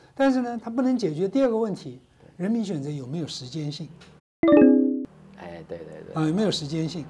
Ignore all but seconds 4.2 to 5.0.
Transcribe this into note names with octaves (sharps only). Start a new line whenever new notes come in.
C4 D4 E4 G#4 D5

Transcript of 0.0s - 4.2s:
但是呢，它不能解决第二个问题。人民选择有没有时间性？